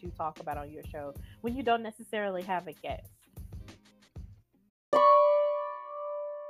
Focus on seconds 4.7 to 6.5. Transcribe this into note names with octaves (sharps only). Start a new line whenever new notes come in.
D5 B5 C#6